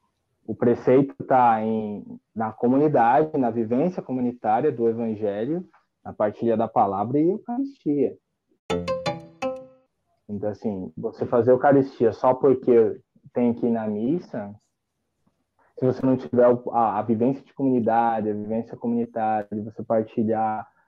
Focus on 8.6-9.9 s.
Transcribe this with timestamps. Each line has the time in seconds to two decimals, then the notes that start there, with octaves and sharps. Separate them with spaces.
8.70 F2 A4
8.88 C5
9.06 E3 D5
9.42 C4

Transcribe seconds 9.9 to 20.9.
Então, assim, você fazer Eucaristia só porque tem que ir na missa, se você não tiver a, a, vivência de comunidade, a vivência comunitária, de você partilhar,